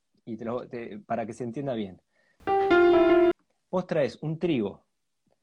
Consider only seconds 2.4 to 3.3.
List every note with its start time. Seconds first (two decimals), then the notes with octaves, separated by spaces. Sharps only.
2.47 G4
2.71 F4
2.93 E4
3.09 F4